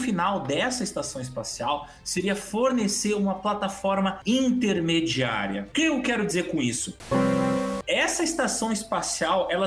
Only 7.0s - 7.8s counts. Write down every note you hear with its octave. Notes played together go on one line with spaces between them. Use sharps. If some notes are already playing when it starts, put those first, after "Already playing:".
C3 F3 G3 C4 B4 C#5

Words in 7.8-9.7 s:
Essa estação espacial, ela